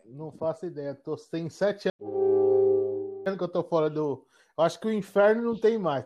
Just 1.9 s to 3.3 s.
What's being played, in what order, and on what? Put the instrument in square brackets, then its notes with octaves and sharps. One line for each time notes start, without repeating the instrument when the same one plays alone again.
[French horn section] G#2 G4